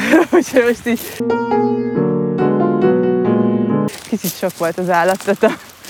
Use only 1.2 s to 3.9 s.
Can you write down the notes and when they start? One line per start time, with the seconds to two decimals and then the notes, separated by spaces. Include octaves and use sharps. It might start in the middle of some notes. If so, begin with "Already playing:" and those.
Already playing: B2 A#3
1.30 A#4
1.51 B2 A#3 G#4
1.95 D3 F#3 A#3
2.38 D3 G#3 B3 F#4
2.60 F4
2.81 B2 F#3 B3 F#4
3.03 F#4
3.25 A#2 G#3 B3
3.69 D3 G#3 B3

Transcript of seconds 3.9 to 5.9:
kicsit sok volt az állatvet a-